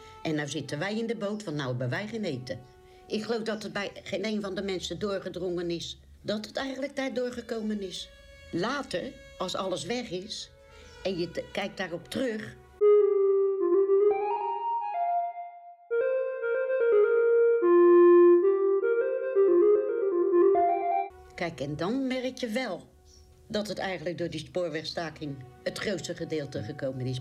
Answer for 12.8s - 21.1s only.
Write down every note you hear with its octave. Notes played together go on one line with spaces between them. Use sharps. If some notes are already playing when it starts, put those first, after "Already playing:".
G#4
G4
F4
F4
G4
G4
G#4
G5
G#5
A#5
G#5
A#5
G#5
F5
F5
A#4
C5
A#4
C5
C5
A#4
G#4
A#4
F4
G4
A#4
A#4
C5
C5
G4
F4
G#4
C5
A#4
G4
F4
G4
F4
G4
F5
G5
F5
G5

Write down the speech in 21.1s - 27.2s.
Kijk, en dan merk je wel dat het eigenlijk door die spoorwegstaking het grootste gedeelte gekomen is.